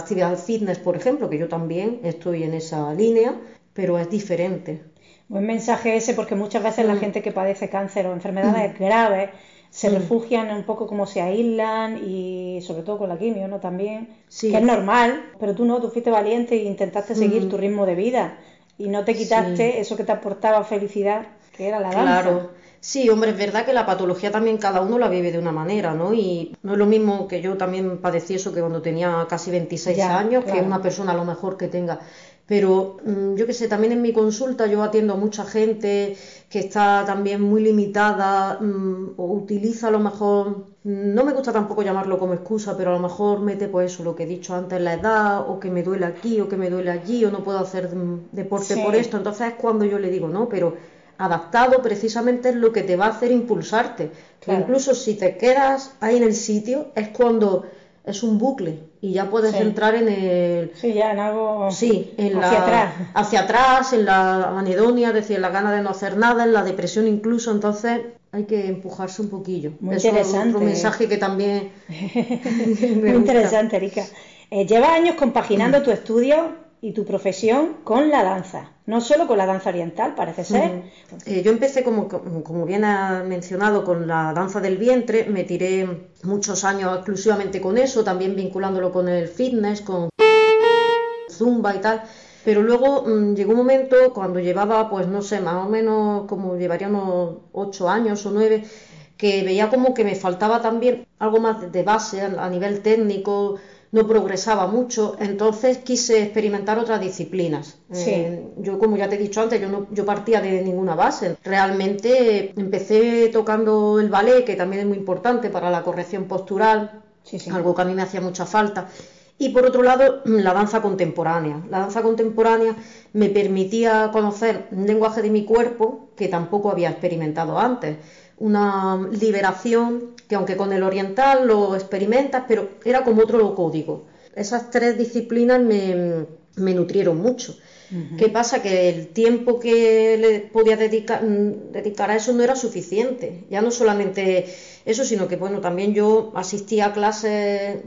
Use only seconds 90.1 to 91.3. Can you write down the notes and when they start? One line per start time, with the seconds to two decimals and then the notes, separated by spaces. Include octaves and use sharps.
90.20 A4
90.61 A#4